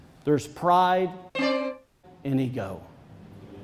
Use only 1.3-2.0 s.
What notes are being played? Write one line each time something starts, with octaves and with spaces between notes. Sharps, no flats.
C4 C5 D5